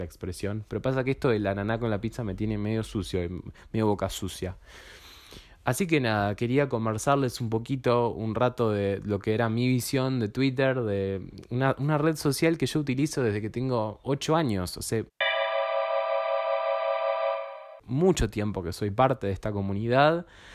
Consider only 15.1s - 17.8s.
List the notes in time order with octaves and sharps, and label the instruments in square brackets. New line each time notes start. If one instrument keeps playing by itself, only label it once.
[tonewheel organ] C#5 D#5 E5 G5 B5 D6